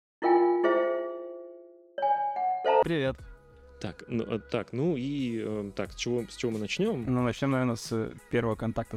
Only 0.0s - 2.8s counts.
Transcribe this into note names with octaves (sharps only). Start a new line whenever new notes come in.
E4 F4 A#4 F5 G5 G#5
E4 G#4 C5 E5
C#5 G#5
F#5
A4 C5 E5 A5 A#5